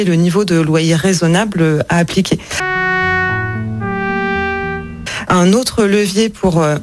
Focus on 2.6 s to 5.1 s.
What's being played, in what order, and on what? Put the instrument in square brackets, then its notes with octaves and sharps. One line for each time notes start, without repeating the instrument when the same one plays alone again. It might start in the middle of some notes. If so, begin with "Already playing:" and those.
Already playing: [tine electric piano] D3 [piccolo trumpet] F#4
[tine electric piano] F3
F#2
A2
A3
[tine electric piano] F#3 [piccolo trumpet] G4
[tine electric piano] A#3
E2
E3